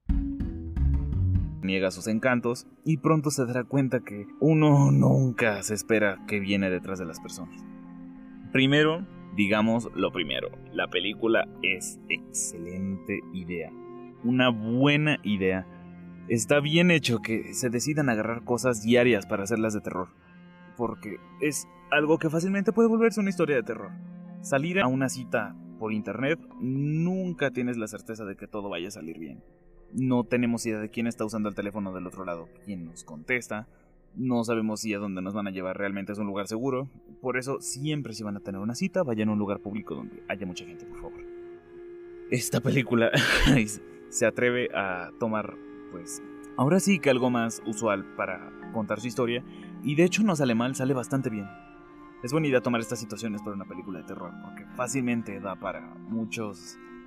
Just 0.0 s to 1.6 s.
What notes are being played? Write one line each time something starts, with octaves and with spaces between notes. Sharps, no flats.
C#4
E2
C#2
D3
F#2
D#3